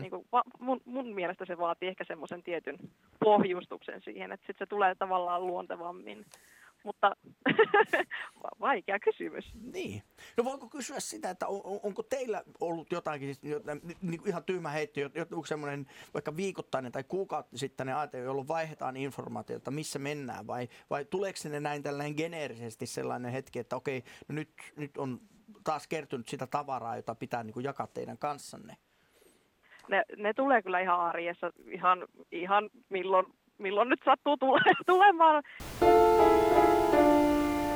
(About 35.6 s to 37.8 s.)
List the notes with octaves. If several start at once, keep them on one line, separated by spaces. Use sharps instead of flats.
F4 A4
E4 G#4
F4
E4 G#4
D4 F4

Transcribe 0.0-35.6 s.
niin kuin, mun, mun mielestä se vaatii ehkä semmoisen tietyn pohjustuksen siihen, että sitten se tulee tavallaan luontevammin mutta vaikea kysymys. Niin. No voinko kysyä sitä, että on, onko teillä ollut jotakin, siis niin kuin ihan tyhmä heitto, joku semmoinen vaikka viikoittainen tai kuukautisittainen aate, jolloin vaihdetaan informaatiota, missä mennään, vai, vai tuleeko sinne näin tällainen geneerisesti sellainen hetki, että okei, no nyt, nyt on taas kertynyt sitä tavaraa, jota pitää niin kuin jakaa teidän kanssanne? Ne, ne tulee kyllä ihan arjessa, ihan, ihan milloin milloin nyt sattuu tule, tulemaan,